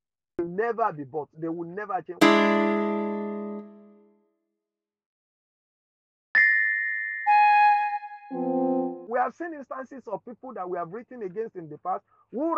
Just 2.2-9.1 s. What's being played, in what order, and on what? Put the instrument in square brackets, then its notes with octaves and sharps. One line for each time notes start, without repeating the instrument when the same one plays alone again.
[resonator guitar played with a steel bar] G#3 D4 E4
[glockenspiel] A6 A#6 C7
[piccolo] G#5
[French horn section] F3 B3 C4